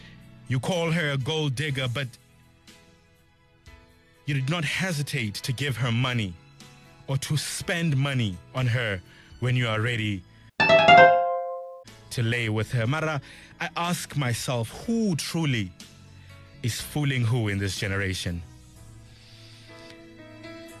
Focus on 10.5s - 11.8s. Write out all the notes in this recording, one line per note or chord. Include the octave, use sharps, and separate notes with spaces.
A5
E5
G#5
F5
C5